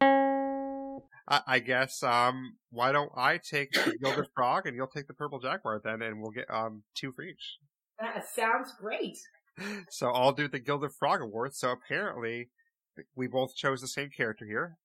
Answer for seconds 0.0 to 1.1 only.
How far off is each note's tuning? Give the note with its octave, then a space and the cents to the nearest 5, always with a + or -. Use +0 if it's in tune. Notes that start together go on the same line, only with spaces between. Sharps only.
C#4 -35